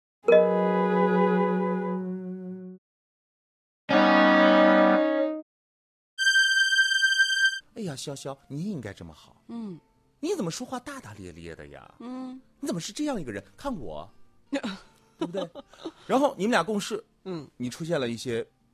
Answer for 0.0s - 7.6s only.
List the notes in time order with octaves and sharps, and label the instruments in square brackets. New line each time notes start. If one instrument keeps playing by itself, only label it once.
[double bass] F#3 [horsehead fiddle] G#4 B4 [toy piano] A#4 D#5
[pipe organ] G3 B3 [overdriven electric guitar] C#4 C#5 [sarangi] D#4
[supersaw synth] G6